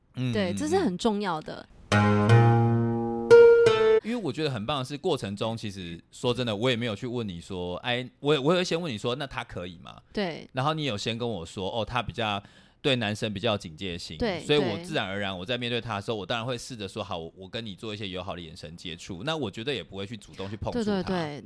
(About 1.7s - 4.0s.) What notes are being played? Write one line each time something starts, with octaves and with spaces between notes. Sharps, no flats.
G#2
A#2
A#4
A3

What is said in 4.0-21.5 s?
因为我觉得很棒的是，过程中其实说真的，我也没有去问你说，哎，我我会先问你说，那他可以吗？对。然后你有先跟我说，哦，他比较对男生比较警戒性，对，所以我自然而然我在面对他的时候，我当然会试着说，好，我跟你做一些友好的眼神接触。那我觉得也不会去主动去碰触他。对对对。